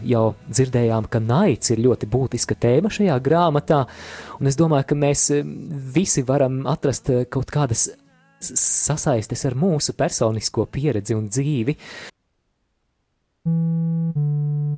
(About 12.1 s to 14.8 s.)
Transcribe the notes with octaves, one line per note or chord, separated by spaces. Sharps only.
E3
D3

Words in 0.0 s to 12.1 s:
Jau dzirdējām, ka naids ir ļoti būtiska tēma šajā grāmatā, un es domāju, ka mēs visi varam atrast kaut kādas sasaistes ar mūsu personisko pieredzi un dzīvi,